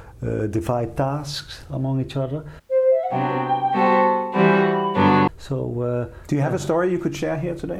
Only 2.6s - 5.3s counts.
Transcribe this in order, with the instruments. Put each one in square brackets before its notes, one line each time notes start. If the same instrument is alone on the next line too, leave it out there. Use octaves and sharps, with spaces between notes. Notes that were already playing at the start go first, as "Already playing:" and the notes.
[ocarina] C5
E5
F#5
[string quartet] C3 F#3 B3 D4 [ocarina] G5
[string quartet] G3 B3 F#4 A4 C5
[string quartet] E3 G3 C4 F#4 [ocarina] B5
[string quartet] G2 D3 F#3 B3 D4